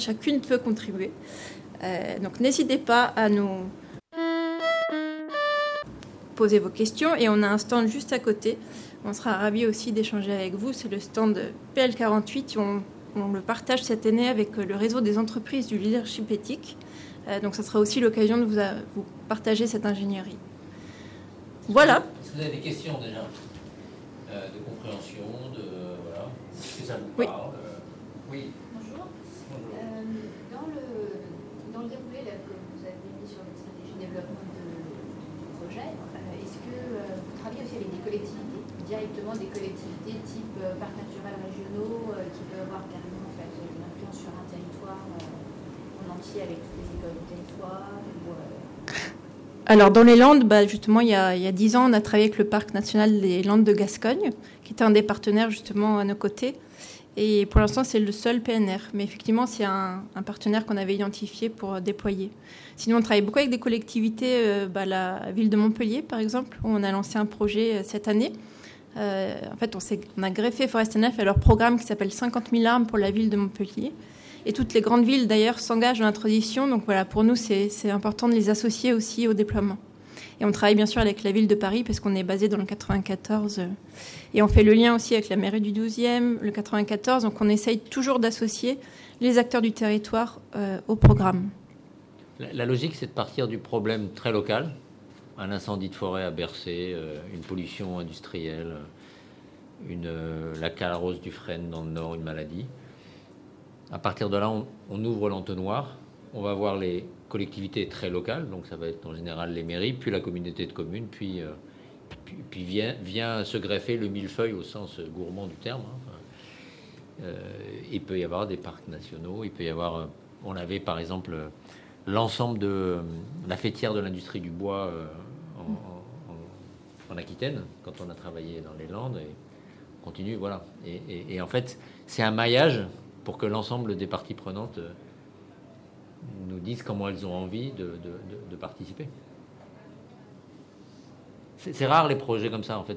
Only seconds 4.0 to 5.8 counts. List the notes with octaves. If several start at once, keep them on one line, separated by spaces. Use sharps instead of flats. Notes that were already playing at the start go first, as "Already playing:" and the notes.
E4
E5
D#4
D5